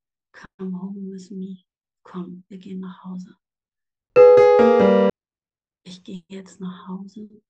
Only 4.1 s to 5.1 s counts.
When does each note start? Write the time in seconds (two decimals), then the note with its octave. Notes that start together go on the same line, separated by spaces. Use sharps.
4.16 G#4 B4
4.37 G#4
4.59 A#3
4.80 G3